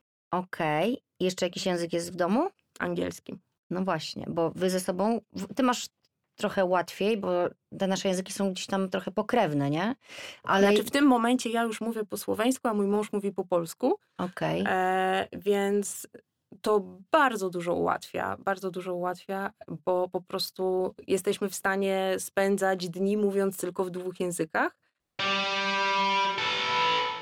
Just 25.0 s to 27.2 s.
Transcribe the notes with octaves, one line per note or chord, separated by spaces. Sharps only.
G3
A4 B4